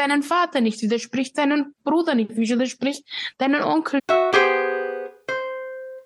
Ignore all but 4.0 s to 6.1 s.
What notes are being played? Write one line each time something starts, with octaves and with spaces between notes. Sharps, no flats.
F#4 E5
B3 G4 G#4 C5
C5